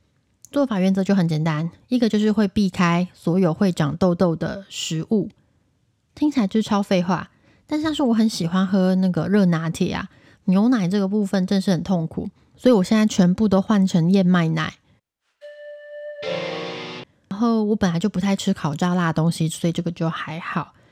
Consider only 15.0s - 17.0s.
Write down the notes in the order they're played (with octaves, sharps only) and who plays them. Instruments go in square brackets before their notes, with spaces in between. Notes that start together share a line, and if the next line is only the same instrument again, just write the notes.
[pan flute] D5
[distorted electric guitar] B2 C4 [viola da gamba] D#3 F3 [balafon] A4 C5 C#5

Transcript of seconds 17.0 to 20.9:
然后我本来就不太吃烤炸辣东西，所以这个就还好。